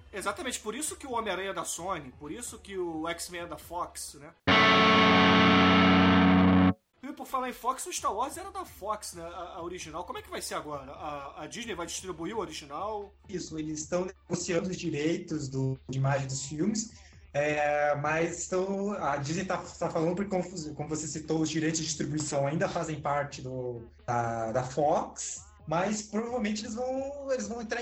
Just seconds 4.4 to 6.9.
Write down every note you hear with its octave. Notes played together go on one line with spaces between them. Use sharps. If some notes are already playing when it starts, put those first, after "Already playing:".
F#2 A3